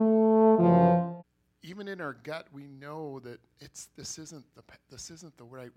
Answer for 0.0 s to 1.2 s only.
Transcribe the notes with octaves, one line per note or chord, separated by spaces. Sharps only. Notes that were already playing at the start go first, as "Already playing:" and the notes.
Already playing: A3
F#2 C#3 E3 F3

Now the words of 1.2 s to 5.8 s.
even in our gut, we know that it's this isn't the this isn't the right